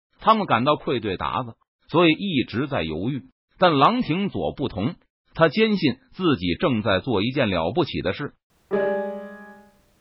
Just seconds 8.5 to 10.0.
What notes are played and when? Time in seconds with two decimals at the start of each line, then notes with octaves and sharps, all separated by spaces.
8.71 G3 G#3 D5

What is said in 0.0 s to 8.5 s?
他们感到愧对达子，所以一直在犹豫。但郎廷佐不同，他坚信自己正在做一件了不起的事，